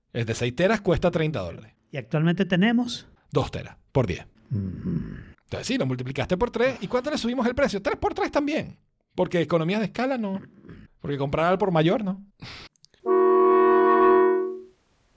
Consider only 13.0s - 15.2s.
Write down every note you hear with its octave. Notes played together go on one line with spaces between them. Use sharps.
A#3 E4 F#4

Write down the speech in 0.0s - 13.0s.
El de 6 teras cuesta 30 dólares. Y actualmente tenemos 2 teras por 10. Entonces, sí, lo multiplicaste por 3. ¿Y cuánto le subimos el precio? 3 por 3 también. Porque economías de escala no. Porque comprar al por mayor no.